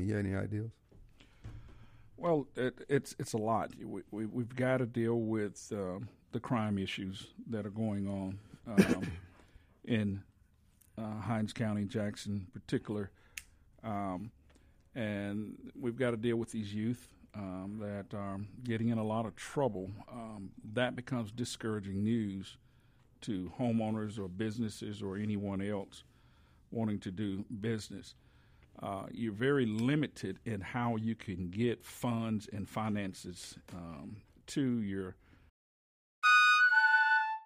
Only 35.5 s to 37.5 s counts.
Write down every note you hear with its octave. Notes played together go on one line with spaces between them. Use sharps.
D#6 F#6
A5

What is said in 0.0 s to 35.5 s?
You have any ideas? well, it, it's it's a lot. We, we we've got to deal with uh, the crime issues that are going on um, in uh, Hinds County, Jackson, in particular, um, and we've got to deal with these youth um, that are getting in a lot of trouble. Um, that becomes discouraging news to homeowners or businesses or anyone else wanting to do business. Uh, you're very limited in how you can get funds and finances um, to your